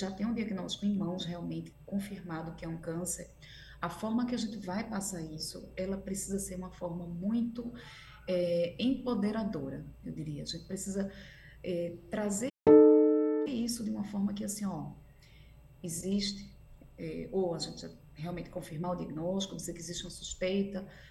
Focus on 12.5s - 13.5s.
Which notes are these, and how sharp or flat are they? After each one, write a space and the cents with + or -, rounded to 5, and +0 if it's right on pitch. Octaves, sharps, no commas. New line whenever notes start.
D#4 -30 A4 +0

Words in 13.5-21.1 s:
isso de uma forma que, assim, ó, existe, é, ou a gente realmente confirmar o diagnóstico, dizer que existe uma suspeita,